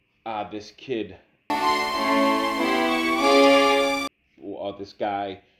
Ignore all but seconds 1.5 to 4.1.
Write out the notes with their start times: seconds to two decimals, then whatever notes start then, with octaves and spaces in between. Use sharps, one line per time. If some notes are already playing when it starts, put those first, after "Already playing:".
Already playing: A3 D4 F#4 A4
1.61 C6
1.92 A3 C#4 E4 A4 C6
2.56 B3 E4 G4
2.88 C#6
3.18 C#4 F4 G#4 D6
3.50 D6